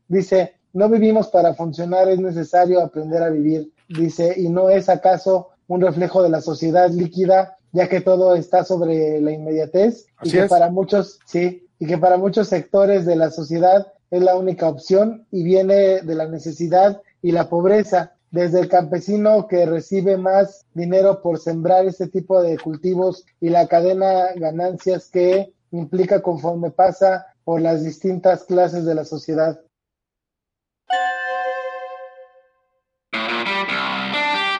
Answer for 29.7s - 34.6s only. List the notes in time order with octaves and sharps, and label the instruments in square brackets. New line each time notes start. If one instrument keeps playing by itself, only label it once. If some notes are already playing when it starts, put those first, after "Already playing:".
[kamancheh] C5 [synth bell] F#5 A6
[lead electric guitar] A2
A#2
G3
C2
D4
G4